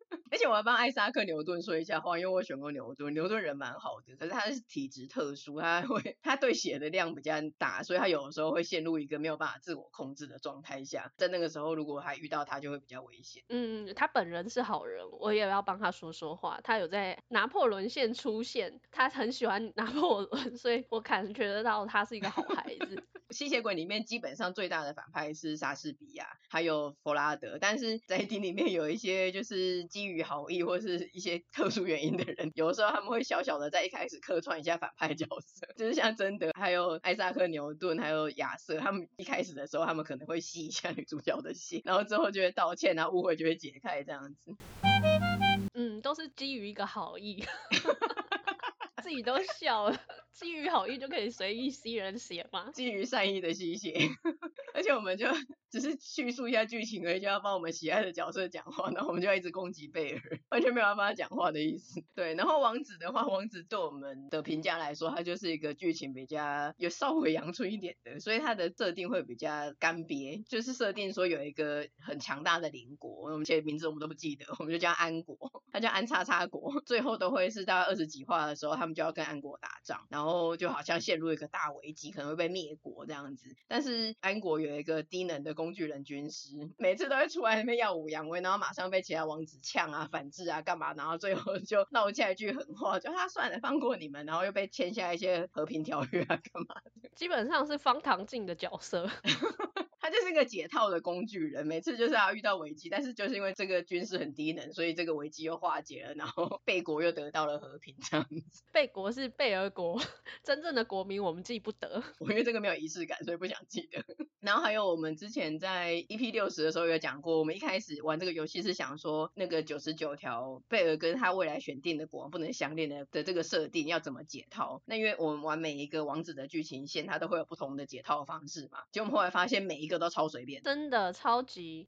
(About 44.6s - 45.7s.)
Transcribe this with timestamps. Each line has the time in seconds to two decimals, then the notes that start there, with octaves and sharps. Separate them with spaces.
44.83 G#2 G3 A#3 G5
45.03 D#5
45.21 F5
45.40 G5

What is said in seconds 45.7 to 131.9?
嗯，都是基于一个好意。自己都笑了，基于好意就可以随意吸人血吗？基于善意的吸血，而且我们就。只是叙述一下剧情而已，就要帮我们喜爱的角色讲话，然后我们就要一直攻击贝尔， 完全没有要帮他讲话的意思。对，然后王子的话，王子对我们的评价来说，他就是一个剧情比较有稍微阳春一点的，所以他的设定会比较干瘪，就是设定说有一个很强大的邻国，我们写名字我们都不记得，我们就叫安国，他叫安叉叉国，最后都会是到二十几话的时候，他们就要跟安国打仗，然后就好像陷入一个大危机，可能会被灭国这样子。但是安国有一个低能的工具人军师， 每次都会出来那边耀武扬威，然后马上被其他王子呛啊、 反制啊、干嘛，然后最后就闹下一句狠话，就他算了，放过你们，然后又被签下一些和平条约啊，干嘛的？基本上是方唐镜的角色。他就是一个解套的工具人，每次就是要遇到危机，但是就是因为这个军事很低能，所以这个危机又化解了，然后 贝国又得到了和平，这样子。贝国是贝尔国，真正的国民我们记不得， 我因为这个没有仪式感，所以不想记得。然后还有我们之前在 EP 六十的时候有讲过，我们一开始玩这个游戏是想说那个九十九条贝尔跟他未来选定的国王不能相恋的的这个设定要怎么解套？那因为我们玩每一个王子的剧情线，它都会有不同的解套方式嘛，结果我们后来发现每一个。都超随便，真的超级。